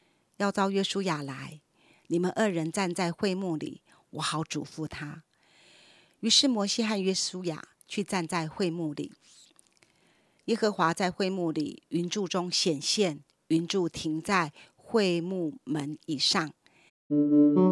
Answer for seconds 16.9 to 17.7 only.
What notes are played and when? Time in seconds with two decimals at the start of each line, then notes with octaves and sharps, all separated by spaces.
17.11 D3
17.31 D3
17.56 F#3